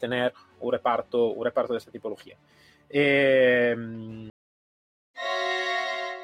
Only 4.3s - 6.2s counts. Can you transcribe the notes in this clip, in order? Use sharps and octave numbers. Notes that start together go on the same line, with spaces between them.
F#4 C#5 E5 F5 C6 A#6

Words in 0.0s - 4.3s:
tener un reparto, un reparto de esta tipología. Eh,